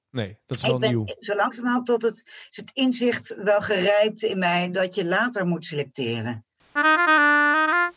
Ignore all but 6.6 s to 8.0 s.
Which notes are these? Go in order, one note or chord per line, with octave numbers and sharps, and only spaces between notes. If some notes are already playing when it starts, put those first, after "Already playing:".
D4
D#4
F4
D#4
D4
D#4
D#4
F4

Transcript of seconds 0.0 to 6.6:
Nee, dat is wel Ik ben nieuw. zo langzamerhand tot het, is het inzicht wel gerijpt in mij dat je later moet selecteren.